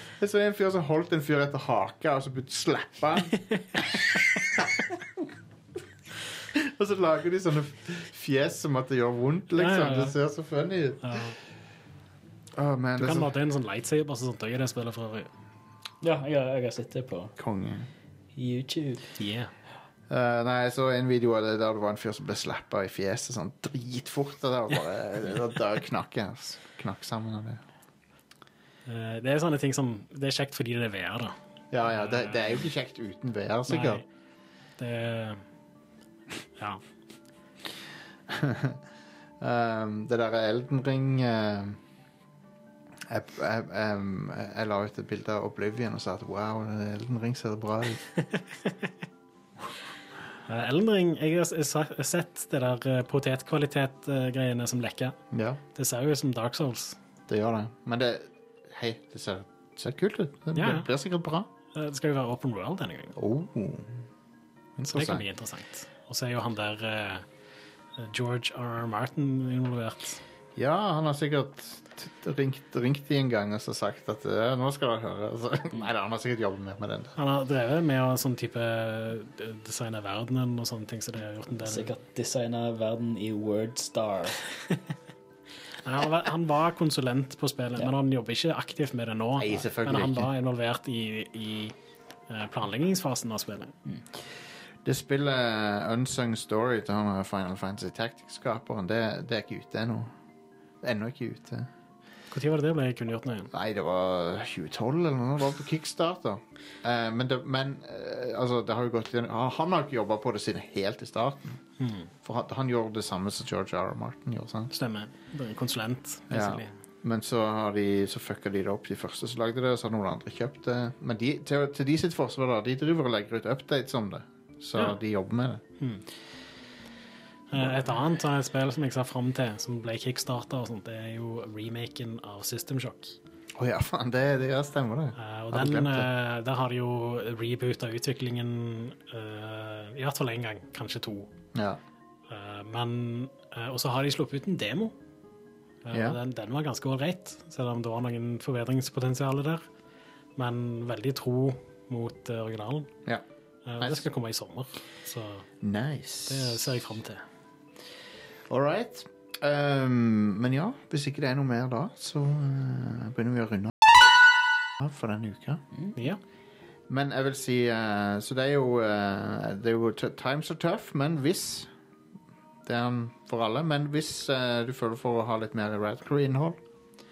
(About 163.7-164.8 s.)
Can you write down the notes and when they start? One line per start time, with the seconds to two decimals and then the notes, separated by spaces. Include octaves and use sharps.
163.82 A5
163.88 A#5
163.95 B5
164.01 F#6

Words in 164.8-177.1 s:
av for denne uka. Ja. Men jeg vil si uh, Så det er jo, uh, det er jo Times are tough, men hvis Det er for alle, men hvis uh, du føler for å ha litt mer Radcrew-innhold